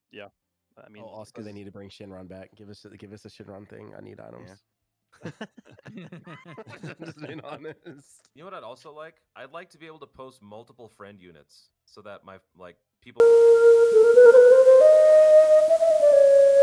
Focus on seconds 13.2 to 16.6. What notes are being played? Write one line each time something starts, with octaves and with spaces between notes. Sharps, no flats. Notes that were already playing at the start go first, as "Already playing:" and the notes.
Already playing: A#4
A4
A#4
B4
A#4
C5
B4
C5
C5
D#5
E5
E5
D#5
D5
C#5